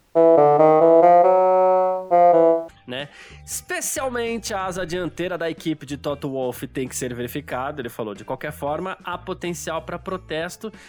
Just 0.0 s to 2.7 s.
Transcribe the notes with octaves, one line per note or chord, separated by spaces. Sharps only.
E3
D3
D#3
E3
F3
F#3
F3
E3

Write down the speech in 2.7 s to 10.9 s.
né? Especialmente a asa dianteira da equipe de Toto Wolff tem que ser verificada. Ele falou, de qualquer forma, há potencial para protesto.